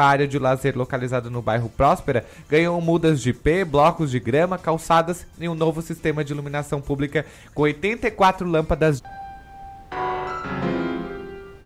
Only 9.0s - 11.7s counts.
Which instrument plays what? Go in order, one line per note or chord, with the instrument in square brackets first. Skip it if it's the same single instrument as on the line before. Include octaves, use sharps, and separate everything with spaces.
[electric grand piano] G5
G1 G2 F#4 F#5 B5
E6 F6
F2 C#3 F#3
E3 F3 G#3 C4 F4
G4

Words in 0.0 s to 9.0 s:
a área de lazer localizada no bairro Próspera ganhou mudas de P, blocos de grama, calçadas e um novo sistema de iluminação pública com 84 lâmpadas